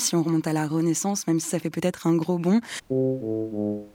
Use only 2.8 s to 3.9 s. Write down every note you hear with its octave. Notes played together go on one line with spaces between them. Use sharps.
C3
A2
G#2